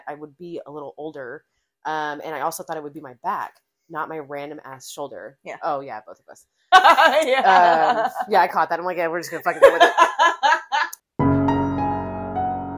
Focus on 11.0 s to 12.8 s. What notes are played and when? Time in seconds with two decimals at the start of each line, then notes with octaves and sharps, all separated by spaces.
11.19 F#1 F#2 C#3 B5
11.48 A#5
11.78 G#5
12.36 F#5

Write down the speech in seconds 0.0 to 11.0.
I would be a little older, um, and I also thought it would be my back, not my random ass shoulder. Yeah. Oh yeah, both of us yeah, um, yeah, I caught that. I'm like, yeah, we're just gonna fucking go with it.